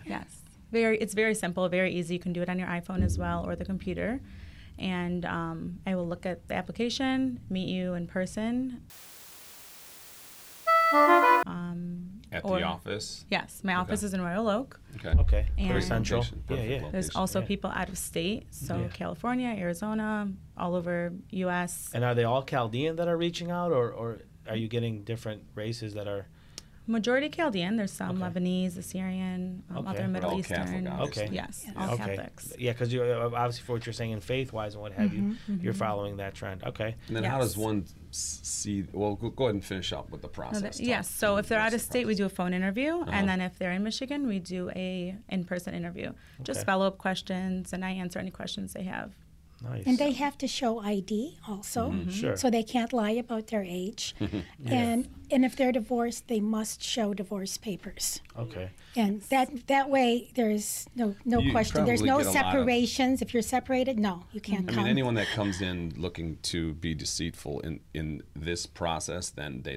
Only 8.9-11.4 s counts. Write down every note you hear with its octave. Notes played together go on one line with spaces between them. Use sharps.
E5
D4
F4
B4